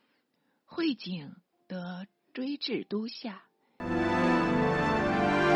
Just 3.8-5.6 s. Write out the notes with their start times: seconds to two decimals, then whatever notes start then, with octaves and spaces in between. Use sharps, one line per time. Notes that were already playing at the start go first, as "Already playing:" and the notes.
Already playing: G2 F3 B3 E4 A5
3.97 A5
4.28 E2 D3 A3
4.57 A5
4.86 D3 G3 D4 F4 G5
5.17 F5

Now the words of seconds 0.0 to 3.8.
会景得追至都下，